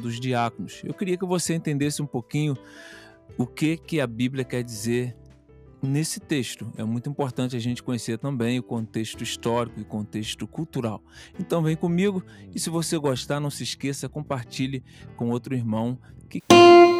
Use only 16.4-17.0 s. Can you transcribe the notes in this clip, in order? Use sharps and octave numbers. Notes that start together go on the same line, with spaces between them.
F4